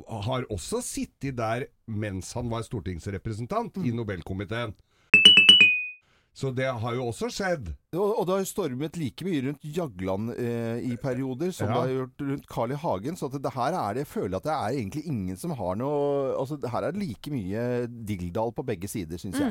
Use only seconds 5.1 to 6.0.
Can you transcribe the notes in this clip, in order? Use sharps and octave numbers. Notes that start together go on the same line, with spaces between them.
E7
F#7
E7
F#7
D#7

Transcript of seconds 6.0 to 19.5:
Så det har jo også skjedd. Og, og det har stormet like mye rundt Jagland eh, i perioder som Ja. det har gjort rundt Carl I. Hagen. Så at det her er det, jeg føler at det er egentlig ingen som har noe Altså her er det like mye dilldall på begge sider, syns jeg.